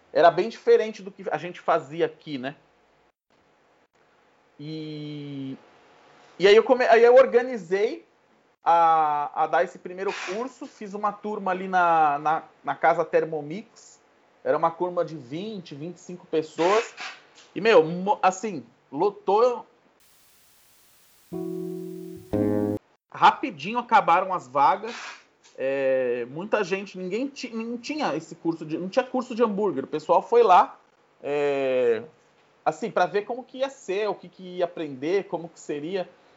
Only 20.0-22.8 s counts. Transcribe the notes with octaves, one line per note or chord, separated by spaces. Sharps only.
F3 E4 F#4
G#2 B3 C4 D4